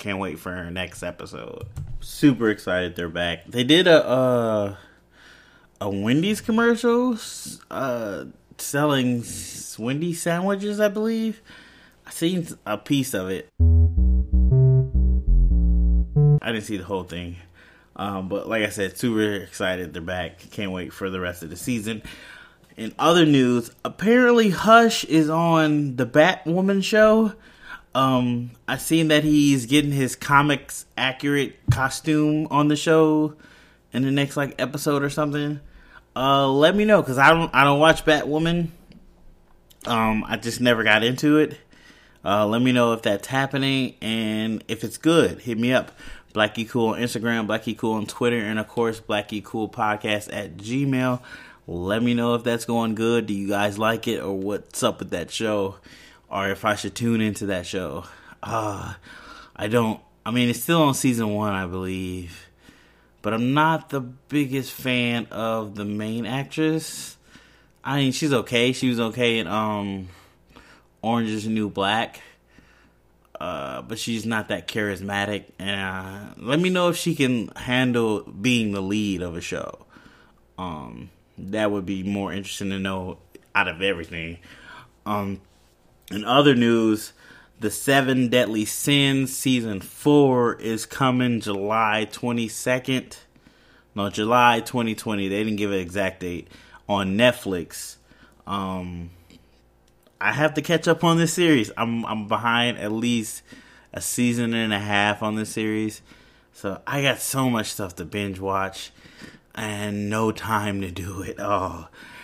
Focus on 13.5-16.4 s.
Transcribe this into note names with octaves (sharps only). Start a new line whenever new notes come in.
E2
B1
B1
C3
B1
F1
A#1
D3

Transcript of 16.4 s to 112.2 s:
I didn't see the whole thing. Um, but like I said, super excited they're back. Can't wait for the rest of the season. In other news, apparently Hush is on the Batwoman show. Um, I seen that he's getting his comics accurate costume on the show in the next like episode or something, uh, let me know because I don't I don't watch Batwoman. Um, I just never got into it. Uh, let me know if that's happening and if it's good. Hit me up. Blackie Cool on Instagram, Blackie Cool on Twitter, and of course, Blackie Cool Podcast at Gmail. Let me know if that's going good. Do you guys like it, or what's up with that show, or if I should tune into that show? Uh, I don't. I mean, it's still on season one, I believe, but I'm not the biggest fan of the main actress. I mean, she's okay. She was okay in um, Orange is New Black uh, but she's not that charismatic. And uh, let me know if she can handle being the lead of a show. Um, that would be more interesting to know out of everything. Um, in other news, the Seven Deadly Sins season four is coming July twenty second. No, July twenty twenty. They didn't give an exact date on Netflix. Um, I have to catch up on this series. I'm I'm behind at least a season and a half on this series. So I got so much stuff to binge watch and no time to do it all.